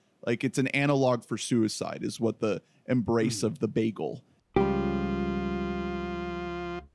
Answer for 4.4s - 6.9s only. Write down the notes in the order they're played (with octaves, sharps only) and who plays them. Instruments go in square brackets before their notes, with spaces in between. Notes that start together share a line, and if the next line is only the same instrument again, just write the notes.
[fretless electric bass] C#2 [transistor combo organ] F3 F4 [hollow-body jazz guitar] G3 G4